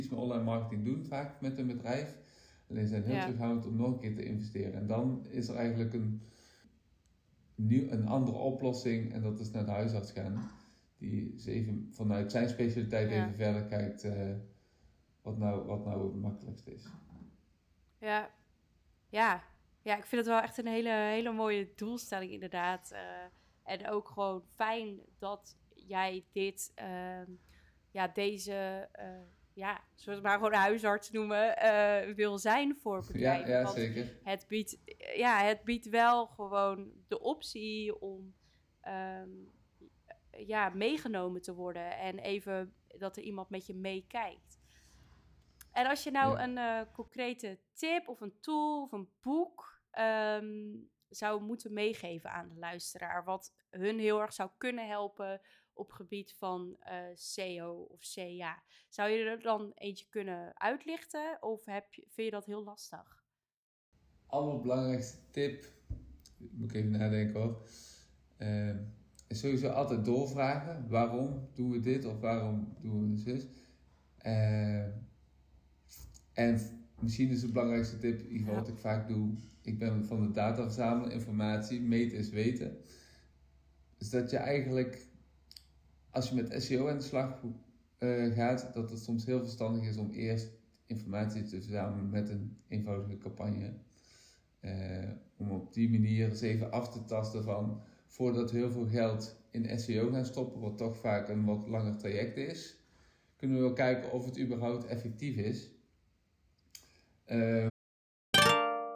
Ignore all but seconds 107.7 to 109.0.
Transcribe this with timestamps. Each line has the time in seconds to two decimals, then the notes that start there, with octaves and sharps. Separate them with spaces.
108.34 G5
108.38 D5
108.42 A5
108.45 A#4
108.49 F5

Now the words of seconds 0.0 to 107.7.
iets met online marketing doen, vaak met een bedrijf. Alleen zijn heel ja. terughoudend om nog een keer te investeren. En dan is er eigenlijk een, nieuw, een andere oplossing. En dat is naar de huisarts gaan. Die even vanuit zijn specialiteit even verder kijkt uh, wat, nou, wat nou het makkelijkste is. Ja. ja, ja, ik vind het wel echt een hele, hele mooie doelstelling inderdaad. Uh, en ook gewoon fijn dat jij dit... Uh, ja, deze, uh, ja, zullen we maar gewoon huisarts noemen, uh, wil zijn voor bedrijven. Ja, ja zeker. Het biedt, ja, het biedt wel gewoon de optie om um, ja, meegenomen te worden en even dat er iemand met je meekijkt. En als je nou een concrete tip of een tool of een boek um, zou moeten meegeven aan de luisteraar, wat hun heel erg zou kunnen helpen op gebied van uh, eh, SEO of CA. Zou je er dan eentje kunnen uitlichten of heb je, vind je dat heel lastig? Allerbelangrijkste tip moet ik even nadenken hoor. Uh, sowieso altijd doorvragen. Waarom doen we dit of waarom doen we zus? Uh, en misschien is de belangrijkste tip, in wat ik vaak doe. Ik ben van de data verzamelen, informatie, meten is weten. Dus dat je eigenlijk, als je met SEO aan de slag uh, gaat, dat het soms heel verstandig is om eerst informatie te verzamelen met een eenvoudige campagne. Uh, om op die manier eens even af te tasten van voordat we heel veel geld in SEO gaan stoppen, wat toch vaak een wat langer traject is, kunnen we wel kijken of het überhaupt effectief is. Uh,